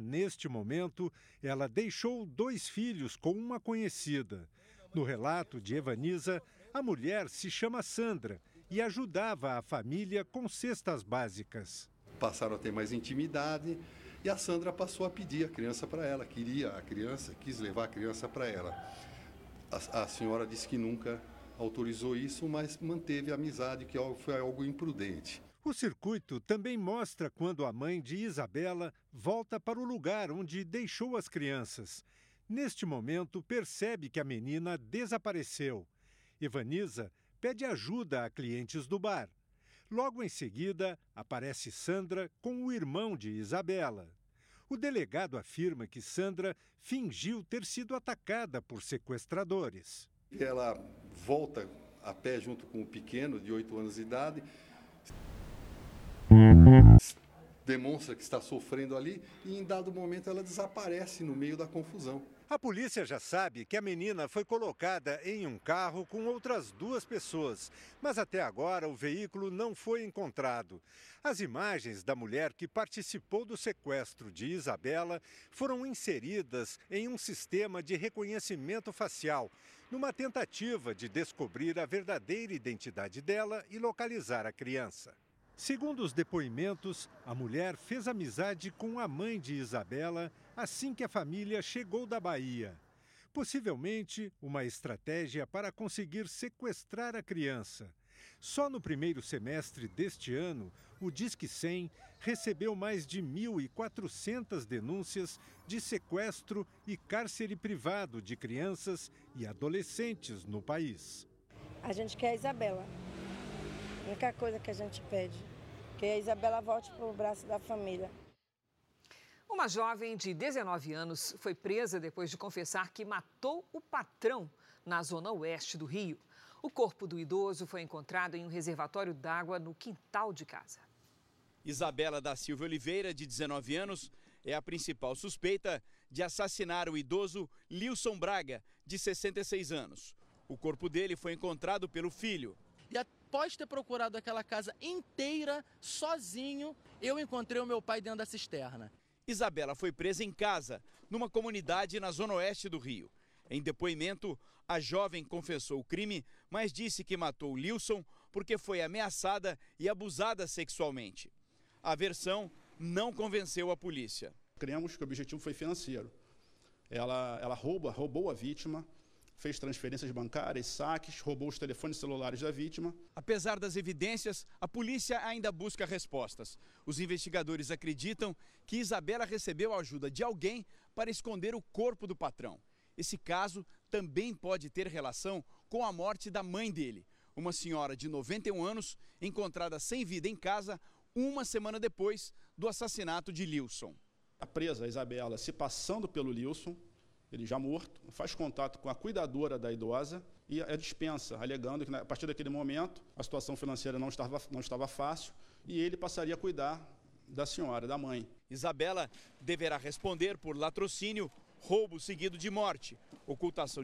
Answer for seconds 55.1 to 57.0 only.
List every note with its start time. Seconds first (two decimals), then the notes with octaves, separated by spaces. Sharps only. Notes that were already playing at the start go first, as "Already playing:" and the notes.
56.31 A2
56.51 E2
56.66 C3
56.79 A1